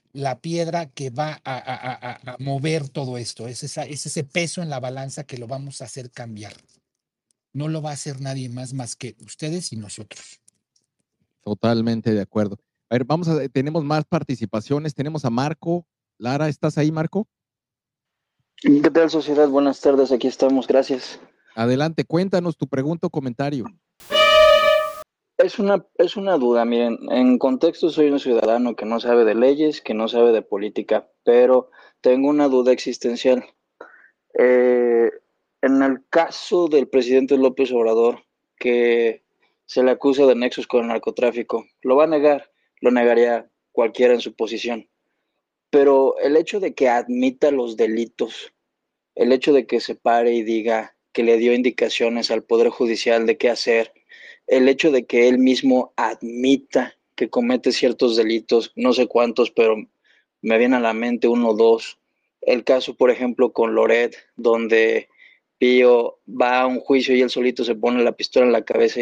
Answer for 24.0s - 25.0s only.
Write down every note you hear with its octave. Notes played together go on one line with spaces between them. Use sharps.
D5 D#5